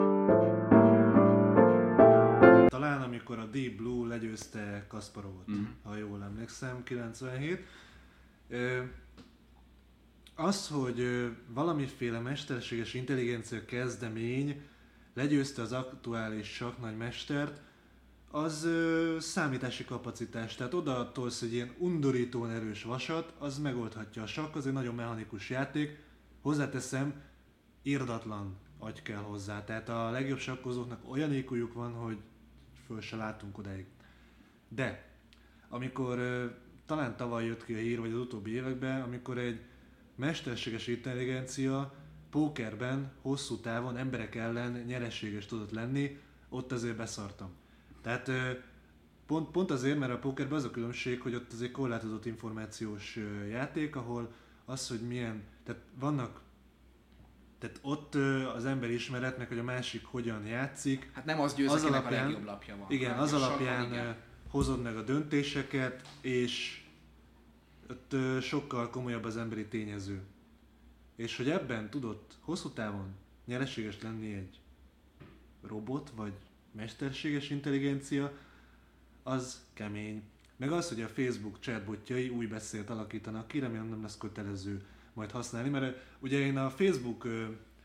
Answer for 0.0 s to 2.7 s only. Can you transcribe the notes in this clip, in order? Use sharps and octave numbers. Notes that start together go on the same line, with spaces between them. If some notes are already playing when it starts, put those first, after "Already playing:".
Already playing: G3 D4 A4
A2 F3 A3
A2 G3 A#3 E4
A2 G3 D4
F3 A#3 F4 A4
A#2 A3 E4 G4
A2 F3 C4 F4 A4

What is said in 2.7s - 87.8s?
talán, amikor a Deep Blue legyőzte Kasparovot, uh-huh. ha jól emlékszem, 97. Az, hogy valamiféle mesterséges intelligencia kezdemény legyőzte az aktuális mestert, az ö, számítási kapacitás. Tehát oda tolsz egy ilyen undorítóan erős vasat, az megoldhatja a sakk, az egy nagyon mechanikus játék. Hozzáteszem, irdatlan agy kell hozzá. Tehát a legjobb sakkozóknak olyan ékújuk van, hogy föl se látunk odáig. De, amikor talán tavaly jött ki a hír, vagy az utóbbi években, amikor egy mesterséges intelligencia pókerben hosszú távon emberek ellen nyereséges tudott lenni, ott azért beszartam. Tehát pont, pont azért, mert a pókerben az a különbség, hogy ott azért korlátozott információs játék, ahol az, hogy milyen, tehát vannak tehát ott az ember ismeret meg, hogy a másik hogyan játszik. Hát nem az győz, az alapján, a legjobb lapja van. Igen, az alapján igen. hozod meg a döntéseket, és ott sokkal komolyabb az emberi tényező. És hogy ebben tudott hosszú távon nyereséges lenni egy robot, vagy mesterséges intelligencia, az kemény. Meg az, hogy a Facebook chatbotjai új beszélt alakítanak ki, remélem nem lesz kötelező majd használni, mert ugye én a Facebook